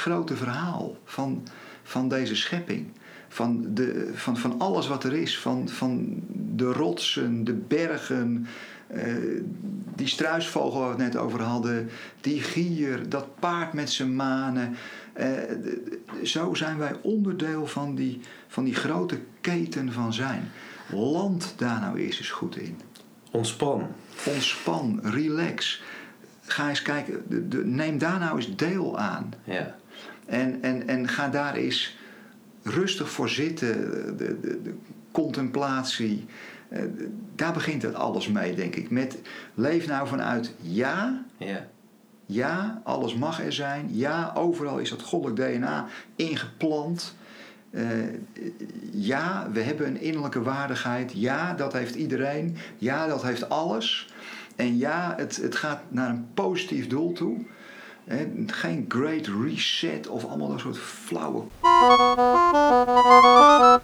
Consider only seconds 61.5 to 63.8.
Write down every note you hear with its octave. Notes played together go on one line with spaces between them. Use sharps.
F4 B5
B3
C#6
B3
B3
F4
D4
B3
B3
B5
B3
C6
B3 C#6
D4 D6
D#6
B3 E6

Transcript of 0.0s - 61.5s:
grote verhaal van, van deze schepping. Van, de, van, van alles wat er is, van, van de rotsen, de bergen, uh, die struisvogel waar we het net over hadden, die gier, dat paard met zijn manen. Uh, zo zijn wij onderdeel van die, van die grote keten van zijn. Land daar nou eerst eens goed in. Ontspan. Ontspan, relax. Ga eens kijken, de, de, neem daar nou eens deel aan. Ja. En, en, en ga daar eens rustig voor zitten, de, de, de contemplatie. Eh, daar begint het alles mee, denk ik. Met leef nou vanuit ja. Ja. Ja, alles mag er zijn. Ja, overal is dat goddelijk DNA ingeplant. Uh, ja, we hebben een innerlijke waardigheid. Ja, dat heeft iedereen. Ja, dat heeft alles. En ja, het, het gaat naar een positief doel toe. He, geen great reset of allemaal dat soort flauwe